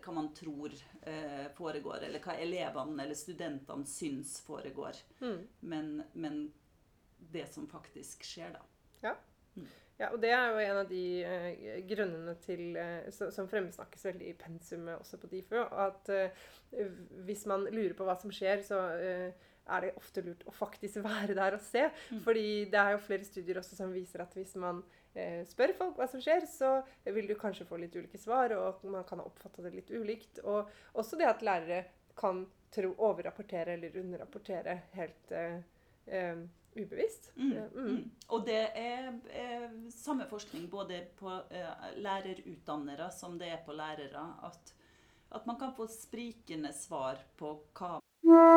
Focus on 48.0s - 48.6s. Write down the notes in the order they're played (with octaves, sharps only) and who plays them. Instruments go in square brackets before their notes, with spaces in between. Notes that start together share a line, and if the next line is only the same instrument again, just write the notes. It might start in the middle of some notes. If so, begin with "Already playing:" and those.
[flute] E4